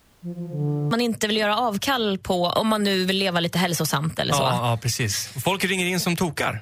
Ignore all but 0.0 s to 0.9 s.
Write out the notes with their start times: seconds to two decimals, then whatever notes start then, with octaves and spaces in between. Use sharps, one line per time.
0.23 F3
0.36 F3
0.50 D3